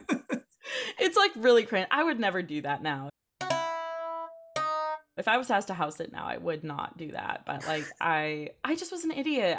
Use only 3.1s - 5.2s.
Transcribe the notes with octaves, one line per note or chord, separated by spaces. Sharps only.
F#4
E4
D#4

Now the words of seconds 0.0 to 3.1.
it's like really cringe. I would never do that now.